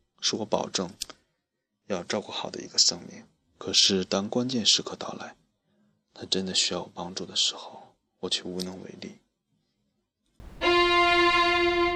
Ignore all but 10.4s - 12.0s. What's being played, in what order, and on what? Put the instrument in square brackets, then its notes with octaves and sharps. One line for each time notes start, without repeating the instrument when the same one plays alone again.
[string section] F4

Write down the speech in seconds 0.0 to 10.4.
是我保证。要照顾好的一个生命，可是当关键时刻到来，他真的需要我帮助的时候，我却无能为力。